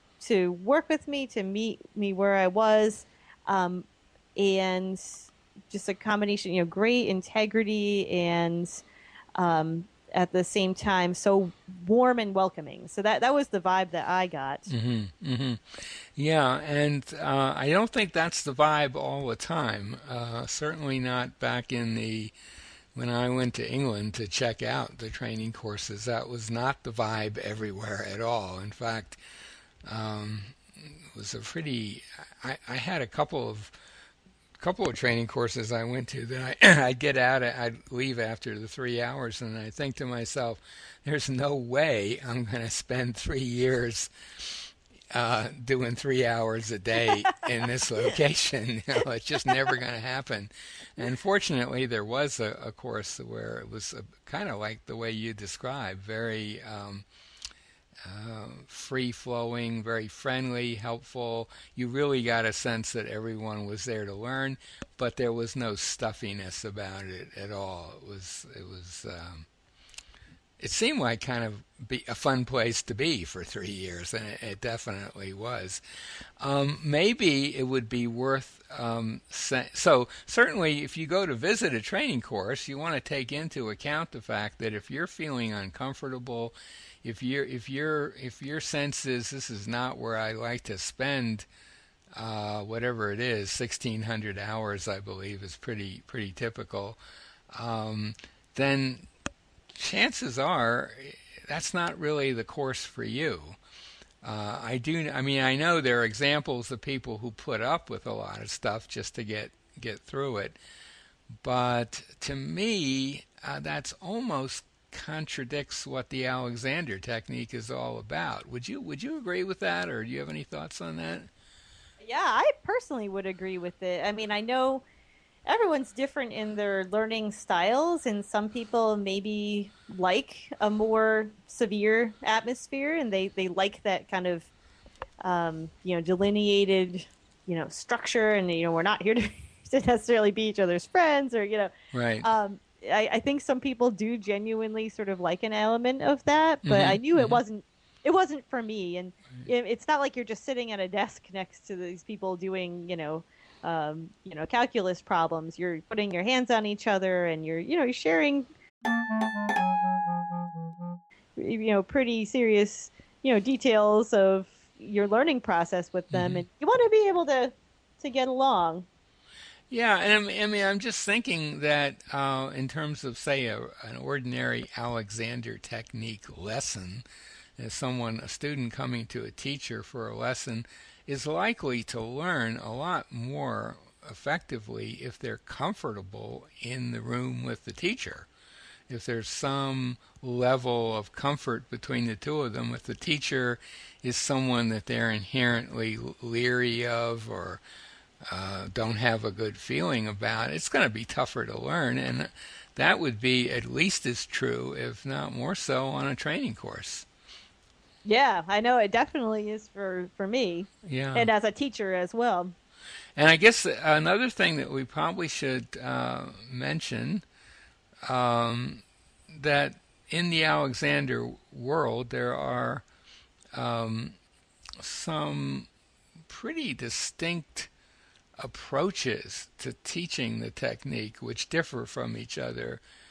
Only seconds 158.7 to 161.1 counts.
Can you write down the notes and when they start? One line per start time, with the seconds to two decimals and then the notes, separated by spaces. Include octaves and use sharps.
158.84 A#3 A5
159.09 A3
159.21 A5
159.32 G#3
159.49 A5
159.56 F#3 G#5
159.80 F#3
160.04 F3
160.28 F3
160.52 E3
160.77 F3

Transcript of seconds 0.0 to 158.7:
to work with me, to meet me where I was, um, and just a combination, you know, great integrity and um, at the same time so warm and welcoming. So that that was the vibe that I got. Mm-hmm, mm-hmm. Yeah, and uh, I don't think that's the vibe all the time. Uh, certainly not back in the when I went to England to check out the training courses. That was not the vibe everywhere at all. In fact, um, it was a pretty. I, I had a couple of couple of training courses I went to that I I'd get out I'd leave after the three hours and I think to myself, there's no way I'm going to spend three years uh, doing three hours a day in this location. you know, it's just never going to happen. And fortunately, there was a, a course where it was kind of like the way you described, very um, uh, free flowing, very friendly, helpful. You really got a sense that everyone was there to learn, but there was no stuffiness about it at all. It was it was um, it seemed like kind of be a fun place to be for three years, and it, it definitely was. Um, maybe it would be worth um, so certainly if you go to visit a training course, you want to take into account the fact that if you're feeling uncomfortable, if your if your if your sense is this is not where I like to spend uh, whatever it is, 1600 hours I believe is pretty pretty typical. Um, then chances are that's not really the course for you. Uh, I do. I mean, I know there are examples of people who put up with a lot of stuff just to get get through it, but to me, uh, that's almost contradicts what the Alexander technique is all about. Would you Would you agree with that, or do you have any thoughts on that? Yeah, I personally would agree with it. I mean, I know everyone's different in their learning styles, and some people maybe like a more severe atmosphere, and they they like that kind of um, you know delineated you know structure, and you know we're not here to, to necessarily be each other's friends, or you know right. Um, I, I, think some people do genuinely sort of like an element of that, but mm-hmm, I knew mm-hmm. it wasn't it wasn't for me, and it, it's not like you're just sitting at a desk next to these people doing you know um, you know calculus problems. You're putting your hands on each other, and you're you know you're sharing